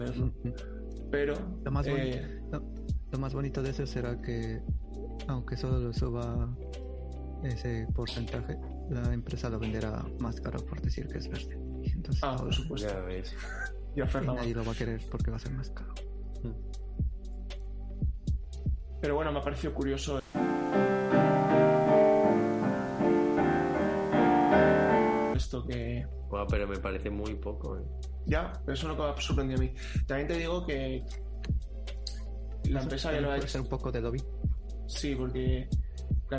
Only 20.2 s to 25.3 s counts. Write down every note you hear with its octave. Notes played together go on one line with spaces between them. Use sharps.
D3 F3 C4
C3 G3 C4
C3 D#3 G3 D4 G4
C3 D#3 A#3 D#4 G4
D3 A3 D#4 G4
A2 F3 A3 D4 F4
C2 C3 F3 C4 F4
D3 F3 A3 D4 F4
D#2 D3 F3 C4 G4
D#2 D#3 G3
D2 D3 F3 A#3
D#2 D3 G3 C4 D#4
A#2 A3 D4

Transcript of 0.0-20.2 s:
leerlo. Pero Lo más, boni- eh, lo, lo más bonito de eso será que, aunque solo suba ese porcentaje, la empresa lo venderá más caro por decir que es verde. Y entonces ah, por supuesto. Ya ves. Ya y Fernando. nadie lo va a querer porque va a ser más caro. Pero bueno, me ha parecido curioso